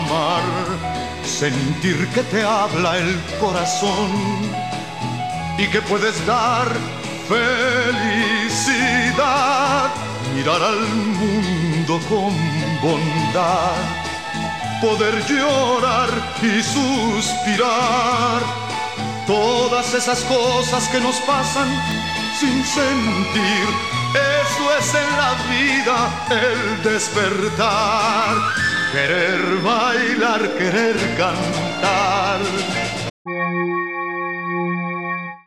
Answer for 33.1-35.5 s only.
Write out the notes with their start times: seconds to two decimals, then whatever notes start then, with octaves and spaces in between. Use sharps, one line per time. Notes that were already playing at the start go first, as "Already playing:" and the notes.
33.25 F3 G#5 C#6 A#6 D7